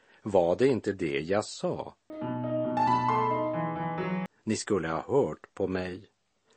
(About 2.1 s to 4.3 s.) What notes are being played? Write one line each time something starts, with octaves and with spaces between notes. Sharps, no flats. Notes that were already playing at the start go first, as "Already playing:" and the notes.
Already playing: D#4
B2
D#4
B2
A5
B2 B5
A3 C6
D#4
E3
E3
F#3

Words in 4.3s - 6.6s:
Ni skulle ha hört på mig.